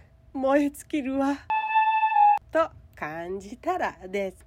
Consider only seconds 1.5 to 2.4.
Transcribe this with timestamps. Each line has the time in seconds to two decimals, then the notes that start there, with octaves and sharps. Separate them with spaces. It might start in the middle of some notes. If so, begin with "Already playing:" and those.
Already playing: A5
2.13 G#5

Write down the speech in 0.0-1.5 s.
燃え尽きるわ。